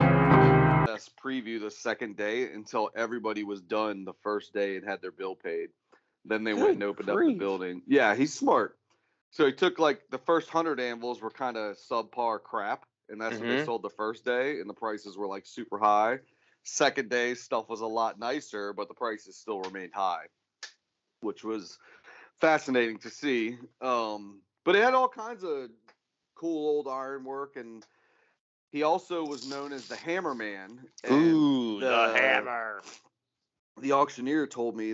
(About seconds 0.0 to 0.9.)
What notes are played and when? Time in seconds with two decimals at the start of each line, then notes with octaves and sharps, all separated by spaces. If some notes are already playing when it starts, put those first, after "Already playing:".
Already playing: C#2 C#3 E3 C4
0.30 C#2 C3 D#3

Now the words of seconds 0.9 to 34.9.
us preview the second day until everybody was done the first day and had their bill paid. Then they went and Good opened up the building. Yeah, he's smart. So he took like the first hundred anvils were kind of subpar crap, and that's what they Mhm. sold the first day, and the prices were like super high. Second day, stuff was a lot nicer, but the prices still remained high, which was fascinating to see. Um, but it had all kinds of cool old ironwork, and he also was known as the Hammer Man. Ooh, the, the- hammer. The auctioneer told me